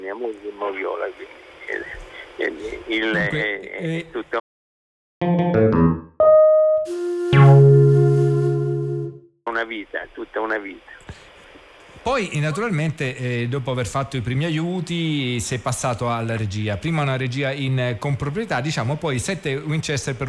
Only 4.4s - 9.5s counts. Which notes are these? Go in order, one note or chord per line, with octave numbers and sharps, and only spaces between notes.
F3
F3
A2
E2
D#5
F4
C#3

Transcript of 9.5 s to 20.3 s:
una vita, tutta una vita. Poi naturalmente eh, dopo aver fatto i primi aiuti si è passato alla regia, prima una regia in eh, comproprietà, diciamo poi Sette Winchester per